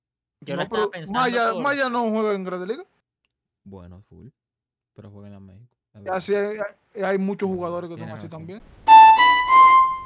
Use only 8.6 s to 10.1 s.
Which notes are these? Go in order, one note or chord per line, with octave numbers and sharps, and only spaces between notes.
A5
B5
C6